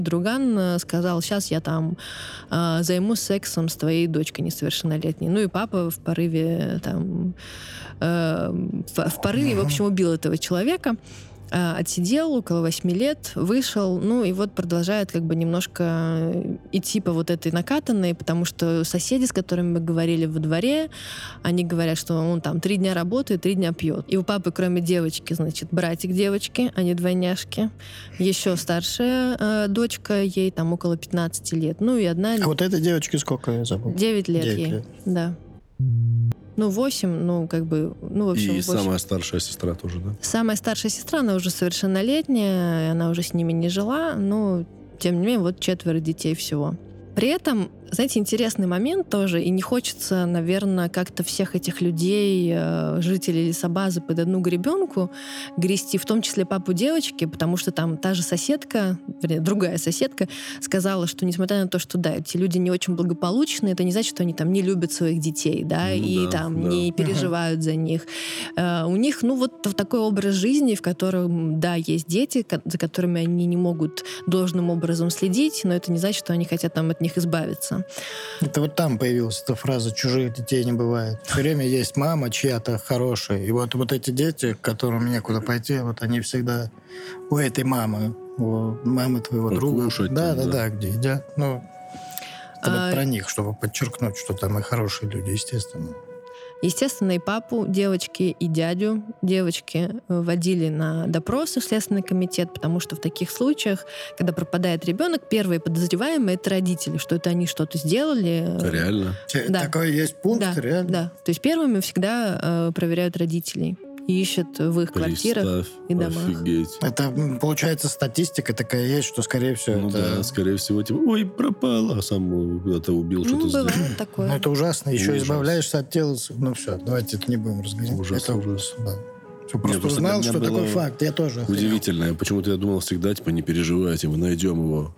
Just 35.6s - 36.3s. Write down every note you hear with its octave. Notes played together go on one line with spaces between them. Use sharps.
C3
A#2